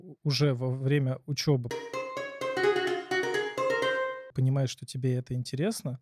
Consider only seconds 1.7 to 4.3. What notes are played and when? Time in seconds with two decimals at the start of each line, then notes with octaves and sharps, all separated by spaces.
1.71 A#4
1.93 C5
2.17 C#5
2.41 C5
2.57 F#4
2.63 G#4
2.76 F#4
2.87 F4
3.11 F#4
3.23 A#4
3.34 G#4
3.58 C5
3.70 A#4
3.82 C5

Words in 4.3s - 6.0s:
понимаешь, что тебе это интересно,